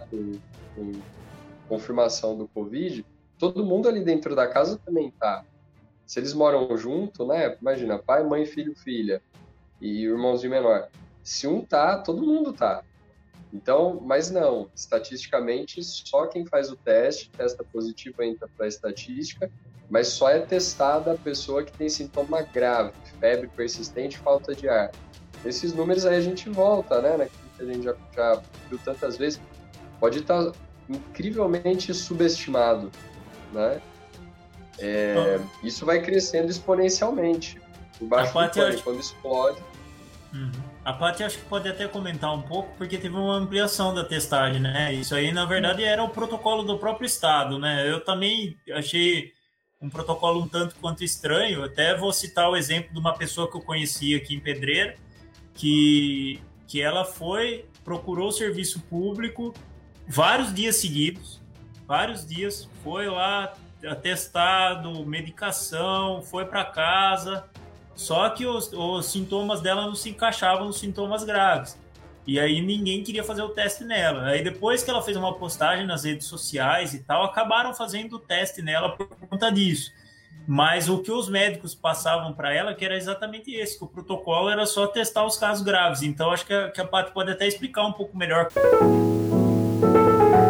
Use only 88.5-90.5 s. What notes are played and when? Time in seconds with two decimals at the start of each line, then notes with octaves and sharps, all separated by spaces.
88.56 C#5
88.64 B4
88.72 A4
88.80 A2 F#3 B3 E4 G#4
89.31 A2 F#3 B3 E4
89.82 A2 F#3 B3 E4 A4
89.95 A4
90.07 A4
90.20 G#4
90.33 A2 F#3 F#5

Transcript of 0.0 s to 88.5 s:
com, com, confirmação do Covid, todo mundo ali dentro da casa também está. Se eles moram junto, né? Imagina, pai, mãe, filho, filha e irmãozinho menor. Se um tá, todo mundo tá. Então, mas não, estatisticamente, só quem faz o teste, testa positivo, entra para a estatística, mas só é testada a pessoa que tem sintoma grave, febre persistente, falta de ar. Esses números aí a gente volta, né, naquilo que a gente já, já viu tantas vezes, pode estar tá incrivelmente subestimado, né? É, isso vai crescendo exponencialmente. O baixo quando explode. Uhum. A Paty acho que pode até comentar um pouco, porque teve uma ampliação da testagem, né? Isso aí, na verdade, era o protocolo do próprio Estado, né? Eu também achei um protocolo um tanto quanto estranho. Até vou citar o exemplo de uma pessoa que eu conheci aqui em Pedreira, que, que ela foi, procurou o serviço público vários dias seguidos, vários dias, foi lá atestado, medicação, foi para casa, só que os, os sintomas dela não se encaixavam nos sintomas graves. E aí ninguém queria fazer o teste nela. Aí depois que ela fez uma postagem nas redes sociais e tal, acabaram fazendo o teste nela por conta disso. Mas o que os médicos passavam para ela que era exatamente esse, que o protocolo era só testar os casos graves. Então acho que a, que a Paty pode até explicar um pouco melhor